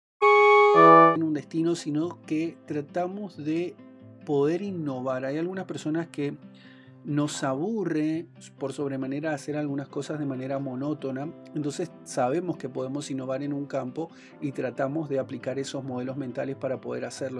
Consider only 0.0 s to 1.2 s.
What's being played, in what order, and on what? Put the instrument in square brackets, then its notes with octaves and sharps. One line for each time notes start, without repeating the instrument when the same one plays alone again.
[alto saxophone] G#4 [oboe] C#6
[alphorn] E3 [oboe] D5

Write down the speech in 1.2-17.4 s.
en un destino, sino que tratamos de poder innovar. Hay algunas personas que nos aburre por sobremanera hacer algunas cosas de manera monótona, entonces sabemos que podemos innovar en un campo y tratamos de aplicar esos modelos mentales para poder hacerlo.